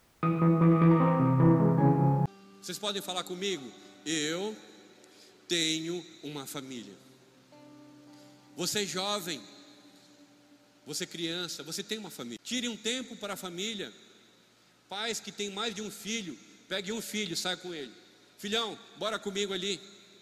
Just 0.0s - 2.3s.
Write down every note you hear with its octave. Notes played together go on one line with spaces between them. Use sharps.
E3 D#6
E3
E3 D6
D#6
E3 D6
A#5
C4
C3
E3
G#3
C#3 G#5
F3